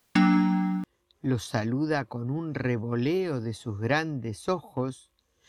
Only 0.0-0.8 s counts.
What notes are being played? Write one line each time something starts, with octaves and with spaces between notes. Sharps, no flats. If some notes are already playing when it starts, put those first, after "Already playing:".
F#3 A#3 D4 G5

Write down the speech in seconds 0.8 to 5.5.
los saluda con un revoleo de sus grandes ojos